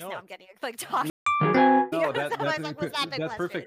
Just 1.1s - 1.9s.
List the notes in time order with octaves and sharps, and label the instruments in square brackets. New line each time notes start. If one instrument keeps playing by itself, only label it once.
[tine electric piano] D6
[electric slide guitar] D#3 F#3 G#4
[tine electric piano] C4 [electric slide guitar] F#4 B4 G#5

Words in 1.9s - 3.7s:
No, that, that's, like, that that's perfect.